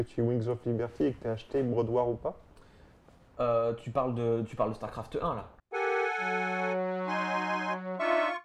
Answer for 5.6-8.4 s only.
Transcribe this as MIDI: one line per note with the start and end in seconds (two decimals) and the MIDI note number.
5.73 6.05 67
5.73 6.73 69
5.73 6.05 70
5.73 6.73 78
5.73 6.73 80
6.21 7.97 54
7.07 7.73 63
7.07 7.73 80
7.07 7.73 84
7.99 8.29 62
7.99 8.29 63
7.99 8.36 65
7.99 8.29 76
7.99 8.36 85